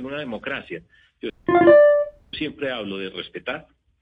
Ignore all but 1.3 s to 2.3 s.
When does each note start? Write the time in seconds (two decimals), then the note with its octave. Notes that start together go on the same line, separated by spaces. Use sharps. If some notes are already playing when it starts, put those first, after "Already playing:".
1.49 F4
1.55 F5
1.61 F4
1.67 D5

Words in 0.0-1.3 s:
una democracia. Yo